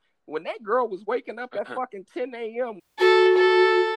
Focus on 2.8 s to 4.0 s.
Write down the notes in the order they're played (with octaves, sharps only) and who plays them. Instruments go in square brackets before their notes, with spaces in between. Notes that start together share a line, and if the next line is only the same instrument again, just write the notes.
[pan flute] F#4 [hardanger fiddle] A4
[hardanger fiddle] A4